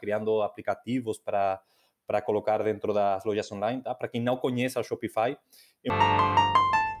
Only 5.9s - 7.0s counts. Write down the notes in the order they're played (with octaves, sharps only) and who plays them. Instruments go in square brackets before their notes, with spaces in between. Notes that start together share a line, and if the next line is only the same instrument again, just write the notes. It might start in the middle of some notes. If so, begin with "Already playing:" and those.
Already playing: [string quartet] G2 D3 F3 A3
[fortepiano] A#5
C6
A#5
C6
A5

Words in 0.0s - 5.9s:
criando aplicativos para para colocar dentro das lojas online. Tá? Para quem não conhece a Shopify, é